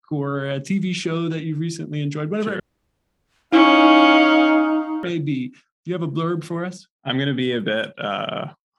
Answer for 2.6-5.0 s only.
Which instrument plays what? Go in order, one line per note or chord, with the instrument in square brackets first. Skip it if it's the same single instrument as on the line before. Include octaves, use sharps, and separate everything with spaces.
[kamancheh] C#4 [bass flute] D#4 [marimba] E4 [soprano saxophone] F5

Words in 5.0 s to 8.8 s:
it may be. Do you have a blurb for us? I'm going to be a bit, uh,